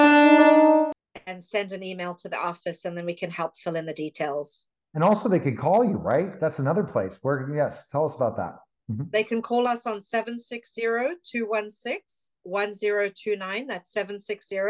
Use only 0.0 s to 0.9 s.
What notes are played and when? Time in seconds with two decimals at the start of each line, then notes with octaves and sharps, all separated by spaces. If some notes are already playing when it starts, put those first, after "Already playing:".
Already playing: D4
0.24 D#4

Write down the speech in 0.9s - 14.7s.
and send an email to the office, and then we can help fill in the details. And also, they could call you, right? That's another place where, yes, tell us about that. Mm-hmm. They can call us on 760 216 1029. That's 760